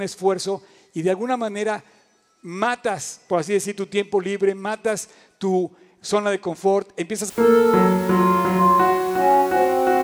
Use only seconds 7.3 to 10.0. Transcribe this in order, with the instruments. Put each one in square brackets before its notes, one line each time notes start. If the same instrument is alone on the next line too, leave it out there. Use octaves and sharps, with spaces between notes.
[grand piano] A#3 [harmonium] A4
[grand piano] F#3
[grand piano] F#3 [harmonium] F4
[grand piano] F#3
F#4
[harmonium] C#4 [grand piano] F#4
[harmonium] C4 [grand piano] F#4
[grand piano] F#4